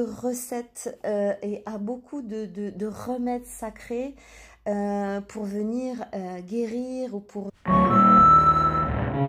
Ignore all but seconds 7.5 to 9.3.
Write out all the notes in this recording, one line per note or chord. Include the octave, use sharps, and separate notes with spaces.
D2 F#3 C#6
A#2 G3 E6
A#1 D#2
D1 C2
C#3